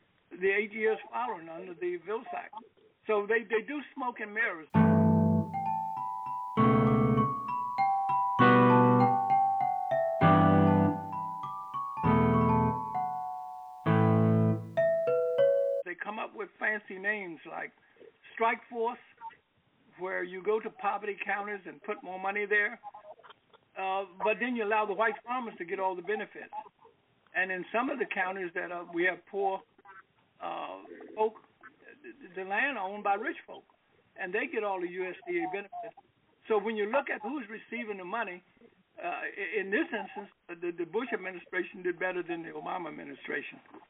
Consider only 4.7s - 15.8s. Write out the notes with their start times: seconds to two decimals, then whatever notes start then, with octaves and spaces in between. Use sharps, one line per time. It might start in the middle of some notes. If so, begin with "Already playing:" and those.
4.74 G2 E3 A3 A5
5.54 G5
5.66 A5
5.97 B5
6.26 B5
6.57 C#2 B2 A3 C#6
6.87 D6
7.17 C#6
7.48 B5
7.78 G5
8.09 B5
8.39 B2 G3 B3 F#4 B4 C#6
8.70 A5
9.00 G5
9.30 G5
9.61 F#5
9.91 E5
10.21 G2 E3 G3 B3 D4 G5
10.67 A5
11.12 B5
11.43 D6
11.74 C#6
11.97 A5
12.03 E2 B2 A3 B5
12.34 C#6
12.41 B5
12.49 A5
12.95 F#5
13.86 A2 E3 A3
14.77 E5
15.07 B4
15.38 C#5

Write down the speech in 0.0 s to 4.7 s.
the eight years following under the Vilsack. So they, they do smoke and mirrors.